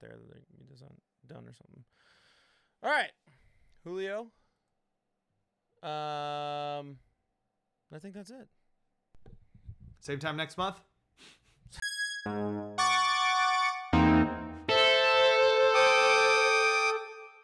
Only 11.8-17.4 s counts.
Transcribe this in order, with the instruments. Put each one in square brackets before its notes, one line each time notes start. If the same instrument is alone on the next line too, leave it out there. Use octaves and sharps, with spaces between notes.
[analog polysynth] G#6
G#2
F#5 C#6 D6 A6
E2 A#3 C4 D#4
[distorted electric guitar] A4 [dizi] C5 [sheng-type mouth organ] E5
[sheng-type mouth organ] G5 D6 D#6